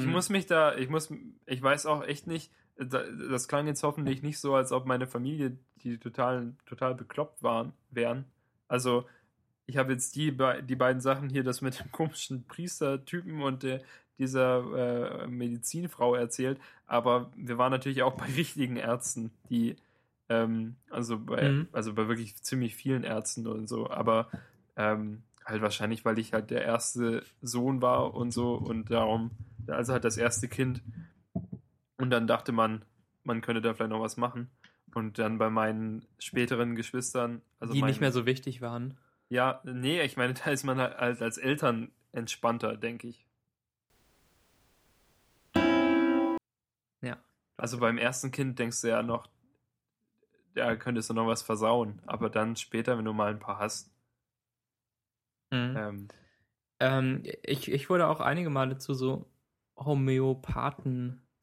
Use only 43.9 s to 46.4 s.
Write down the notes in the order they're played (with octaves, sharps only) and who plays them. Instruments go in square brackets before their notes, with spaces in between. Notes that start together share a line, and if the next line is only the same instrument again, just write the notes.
[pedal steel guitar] C4 C#4 [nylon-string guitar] E4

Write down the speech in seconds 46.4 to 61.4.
Ja. Also beim ersten Kind denkst du ja noch, da könntest du noch was versauen. Aber dann später, wenn du mal ein paar hast, Mhm. ähm, Ähm, ich, ich wurde auch einige Male zu so Homöopathen